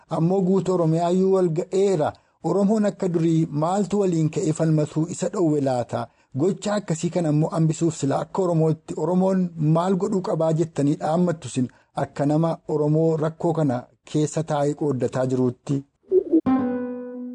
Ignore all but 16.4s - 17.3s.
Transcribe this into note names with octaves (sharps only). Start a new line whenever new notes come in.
C4
B3